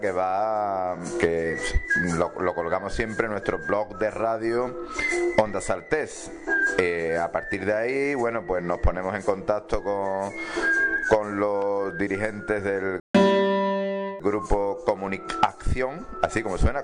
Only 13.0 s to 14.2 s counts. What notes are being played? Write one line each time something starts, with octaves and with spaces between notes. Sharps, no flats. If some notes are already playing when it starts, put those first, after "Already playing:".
G3